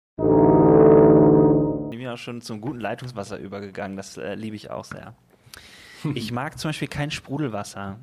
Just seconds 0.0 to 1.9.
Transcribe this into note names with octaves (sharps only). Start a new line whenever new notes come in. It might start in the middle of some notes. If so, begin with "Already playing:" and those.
A1 D2 D3 D#4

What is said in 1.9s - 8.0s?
Ich bin auch schon zum guten Leitungswasser übergegangen. Das äh, liebe ich auch sehr. Ich mag zum Beispiel kein Sprudelwasser.